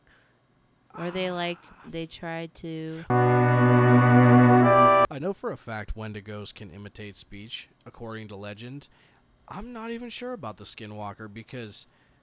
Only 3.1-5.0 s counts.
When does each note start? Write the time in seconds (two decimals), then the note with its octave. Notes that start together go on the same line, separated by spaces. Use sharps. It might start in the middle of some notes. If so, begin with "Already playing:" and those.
Already playing: B2 B3 D4 F#4
4.60 E4 G4 D5